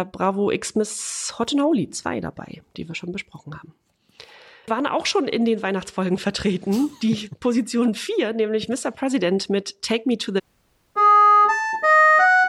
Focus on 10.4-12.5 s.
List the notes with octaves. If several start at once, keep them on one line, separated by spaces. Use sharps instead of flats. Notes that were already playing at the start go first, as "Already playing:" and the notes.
G#4
A5
D#5
F#5